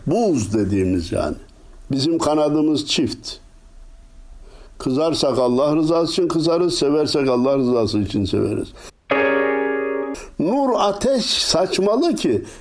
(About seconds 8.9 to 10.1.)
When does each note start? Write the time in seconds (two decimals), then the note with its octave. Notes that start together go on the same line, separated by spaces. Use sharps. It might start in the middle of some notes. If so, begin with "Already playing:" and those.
9.11 C#4 G4 G#4 A#4 C#5 D5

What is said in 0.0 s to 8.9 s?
Buz dediğimiz yani. Bizim kanadımız çift. Kızarsak Allah rızası için kızarız, seversek Allah rızası için severiz.